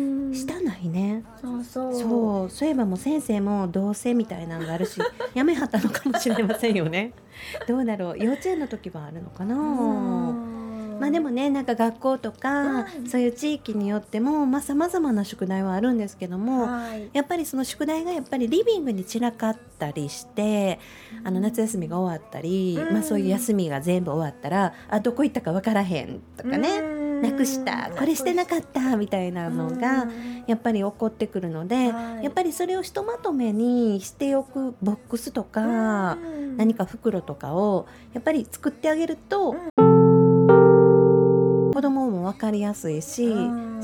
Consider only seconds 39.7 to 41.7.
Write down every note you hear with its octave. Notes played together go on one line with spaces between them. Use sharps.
C3 F3 C4 A4
G4 A#4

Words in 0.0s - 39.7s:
ん。したないね。そうそう。そう。そういえばもう先生もどうせみたいなのがあるしやめはったのかもしれませんよね。どうだろう。幼稚園の時はあるのかなまあでもねなんか学校とか、うん。そういう地域によってもまあ様々な宿題はあるんですけども、はい。やっぱりその宿題がやっぱりリビングに散らかったりして、あの夏休みが終わったり、うん。まあそういう休みが全部終わったらあどこ行ったかわからへんとかね、うんなくした。これしてなかったみたいなのがうん。やっぱり起こってくるので、はい。やっぱりそれをひとまとめにしておくボックスとか、うん。何か袋とかをやっぱり作ってあげると、うん。